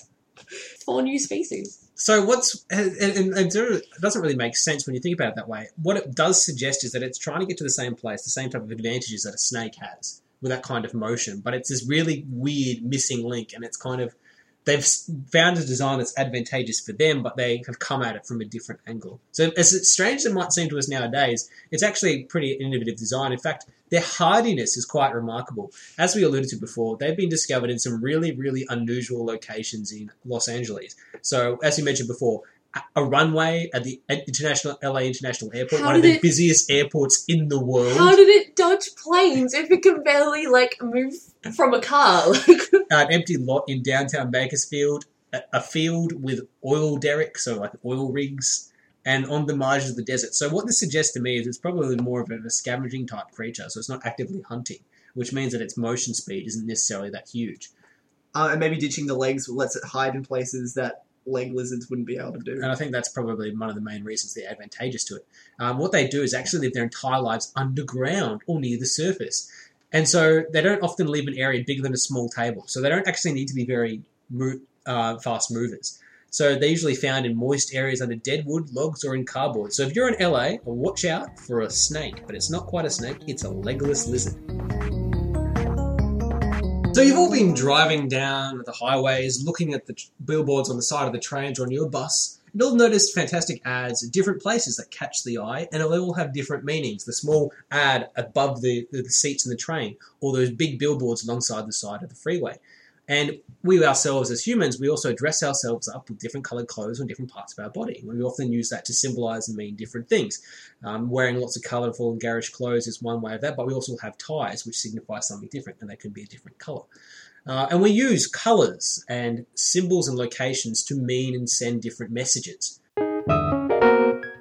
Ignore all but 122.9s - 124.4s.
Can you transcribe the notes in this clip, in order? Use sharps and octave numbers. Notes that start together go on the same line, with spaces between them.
D#4 G#4
E2 G2 D3 E5 D#6 E6
C#4
F#4 G#4 A#4 D5 D#5 F5
A#3 B3 F#4 A#4 C5
G#6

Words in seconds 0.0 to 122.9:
Four new species. So what's and, and, and it doesn't really make sense when you think about it that way. What it does suggest is that it's trying to get to the same place, the same type of advantages that a snake has with that kind of motion, but it's this really weird missing link, and it's kind of they've found a design that's advantageous for them, but they have come at it from a different angle. So as strange as it might seem to us nowadays, it's actually pretty innovative design. In fact, their hardiness is quite remarkable. As we alluded to before, they've been discovered in some really, really unusual locations in Los Angeles. So, as you mentioned before, a- runway at the international LA International Airport, How one of the it- busiest airports in the world. How did it dodge planes if it can barely like move from a car? Like, an empty lot in downtown Bakersfield, a, a field with oil derricks, so like oil rigs, and on the margins of the desert. So what this suggests to me is it's probably more of a, scavenging type creature, so it's not actively hunting, which means that its motion speed isn't necessarily that huge. Uh, and maybe ditching the legs lets it hide in places that leg lizards wouldn't be able to do. And I think that's probably one of the main reasons they're advantageous to it. Um, what they do is actually live their entire lives underground or near the surface. And so they don't often leave an area bigger than a small table. So they don't actually need to be very mo- uh, fast movers. So they're usually found in moist areas under dead wood, logs, or in cardboard. So if you're in LA, watch out for a snake. But it's not quite a snake, it's a legless lizard. So you've all been driving down the highways, looking at the tr- billboards on the side of the trains or on your bus, and you'll notice fantastic ads at different places that catch the eye, and they all have different meanings. The small ad above the, the seats in the train, or those big billboards alongside the side of the freeway. And we ourselves, as humans, we also dress ourselves up with different coloured clothes on different parts of our body. We often use that to symbolise and mean different things. Um, wearing lots of colourful and garish clothes is one way of that, but we also have ties, which signify something different, and they can be a different colour. Uh, and we use colours and symbols and locations to mean and send different messages.